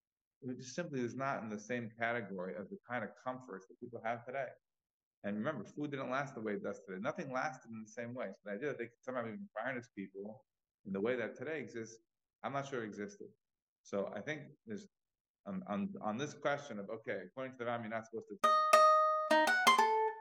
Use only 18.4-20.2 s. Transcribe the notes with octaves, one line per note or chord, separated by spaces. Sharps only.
D#5
D#5
D#4
F#5
C6
A4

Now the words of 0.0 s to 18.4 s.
it just simply is not in the same category of the kind of comforts that people have today. And remember, food didn't last the way it does today. Nothing lasted in the same way. So the idea that they could somehow even finance people in the way that today exists, I'm not sure existed. So I think there's on, on, on this question of okay, according to the Ram, you're not supposed to